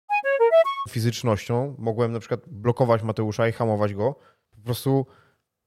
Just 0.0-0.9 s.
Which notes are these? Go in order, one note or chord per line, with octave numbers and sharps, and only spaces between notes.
G#5
C#5
A#4
E5
C#6